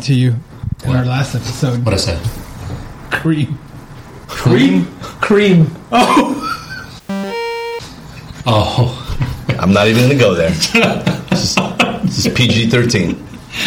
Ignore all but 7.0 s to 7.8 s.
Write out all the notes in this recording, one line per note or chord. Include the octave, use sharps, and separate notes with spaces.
G3
A#4